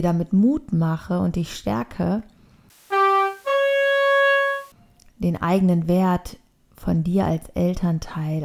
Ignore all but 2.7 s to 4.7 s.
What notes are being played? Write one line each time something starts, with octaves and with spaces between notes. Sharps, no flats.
G4
C#5